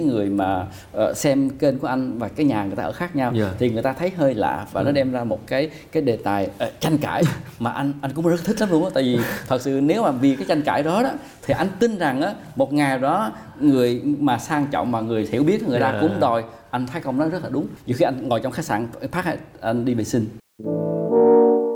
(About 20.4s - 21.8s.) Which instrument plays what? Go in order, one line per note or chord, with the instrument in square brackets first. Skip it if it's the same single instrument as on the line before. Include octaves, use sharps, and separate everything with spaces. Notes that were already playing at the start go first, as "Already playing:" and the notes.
[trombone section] A2 E3 A3 D4
A#3 D4 F#4 A#4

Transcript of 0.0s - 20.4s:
người mà ờ, xem kênh của anh và cái nhà người ta ở khác nhau. Dạ. thì người ta thấy hơi lạ và nó đem ra một cái cái đề tài ờ, tranh cãi mà anh anh cũng rất thích lắm luôn á tại vì thật sự nếu mà vì cái tranh cãi đó đó thì anh tin rằng á một ngày đó người mà sang trọng mà người hiểu biết người ta Dạ. cũng đòi anh thấy công nói rất là đúng. Nhiều khi anh ngồi trong khách sạn phát anh đi vệ sinh.